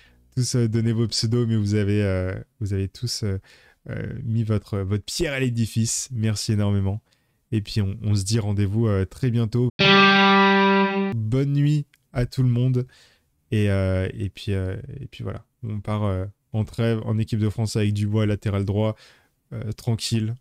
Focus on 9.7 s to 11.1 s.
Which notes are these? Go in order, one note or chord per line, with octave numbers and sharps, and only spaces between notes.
G3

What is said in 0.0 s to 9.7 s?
tous donner vos pseudos, mais vous avez, vous avez tous mis votre, votre pierre à l'édifice. Merci énormément. Et puis on, on se dit rendez-vous très bientôt.